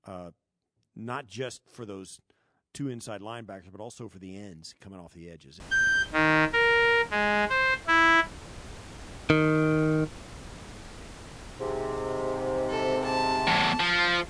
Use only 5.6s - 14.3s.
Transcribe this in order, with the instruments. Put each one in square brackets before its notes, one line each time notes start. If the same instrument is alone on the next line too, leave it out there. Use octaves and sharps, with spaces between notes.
[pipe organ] G6
D#3
A#4
G#3
C5
E4
[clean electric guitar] D#3
[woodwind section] G#2 C3
[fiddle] A4
A5
[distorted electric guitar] E2 A2
F3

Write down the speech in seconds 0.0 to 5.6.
Uh, not just for those two inside linebackers, but also for the ends coming off the edges.